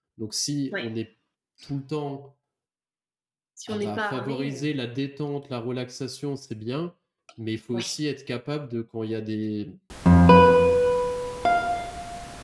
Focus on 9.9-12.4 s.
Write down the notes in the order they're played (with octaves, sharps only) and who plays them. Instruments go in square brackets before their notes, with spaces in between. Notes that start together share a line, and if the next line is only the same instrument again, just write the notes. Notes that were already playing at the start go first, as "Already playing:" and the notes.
[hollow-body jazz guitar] F2
B4
F5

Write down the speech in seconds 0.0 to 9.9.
Donc, si on est tout le temps si on à favoriser la détente, la relaxation, c'est bien. Mais il faut aussi être capable de, quand il y a des,